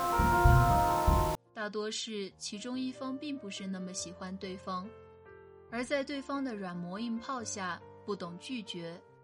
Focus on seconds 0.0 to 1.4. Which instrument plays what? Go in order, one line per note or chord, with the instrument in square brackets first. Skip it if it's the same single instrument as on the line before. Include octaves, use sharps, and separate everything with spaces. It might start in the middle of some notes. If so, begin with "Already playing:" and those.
Already playing: [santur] C4 F4
A#4
[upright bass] D#3
[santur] F4
[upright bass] B2
[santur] C4
[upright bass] D#3 [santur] D#4
[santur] A4
[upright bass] D#3 [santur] F#4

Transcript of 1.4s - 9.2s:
大多是其中一方并不是那么喜欢对方，而在对方的软磨硬泡下不懂拒绝，